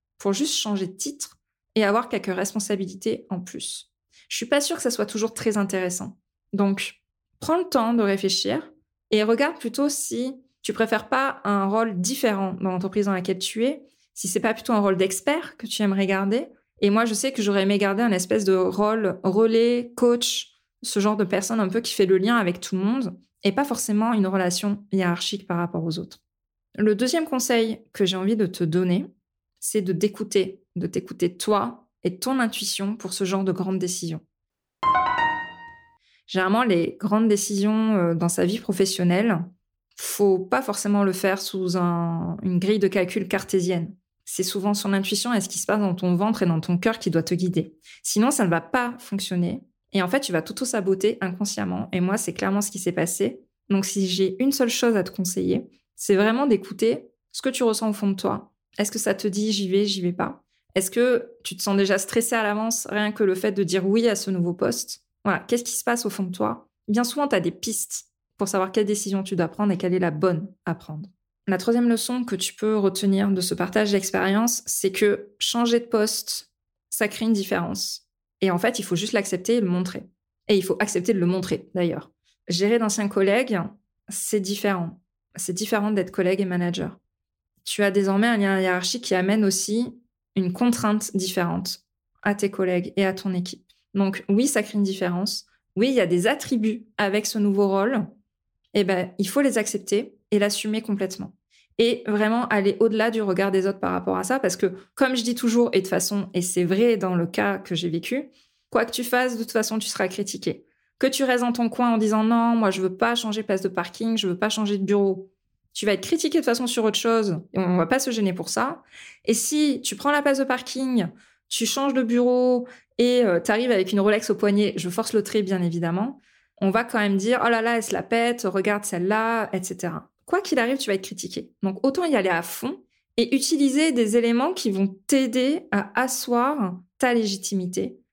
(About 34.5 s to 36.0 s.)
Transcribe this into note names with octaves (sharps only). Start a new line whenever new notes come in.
C6
F#5
B5
A#5